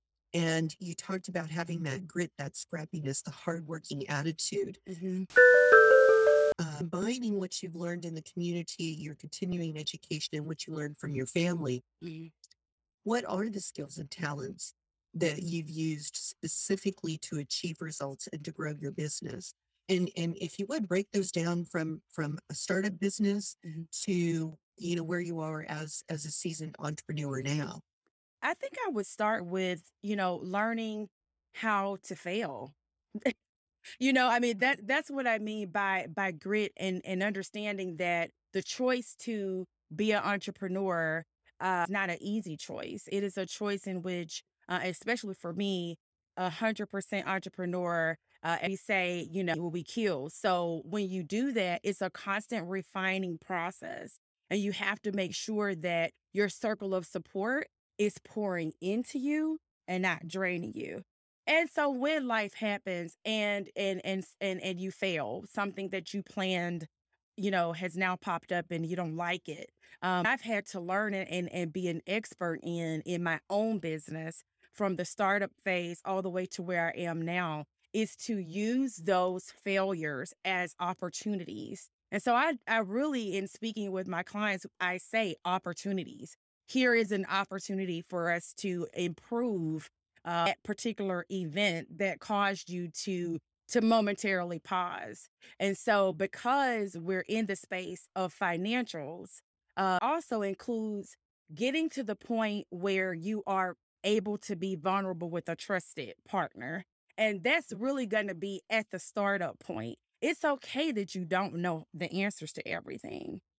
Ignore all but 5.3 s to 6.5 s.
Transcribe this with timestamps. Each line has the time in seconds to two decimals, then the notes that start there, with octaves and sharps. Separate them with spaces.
5.36 B4 F#6 A6
5.54 D5
5.72 A4 E6 G6
5.91 C5
6.09 A4
6.27 D5